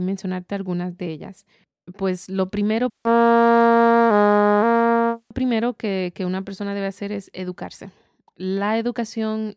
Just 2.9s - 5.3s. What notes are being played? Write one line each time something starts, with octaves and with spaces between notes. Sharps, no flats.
A#3
G#3
A#3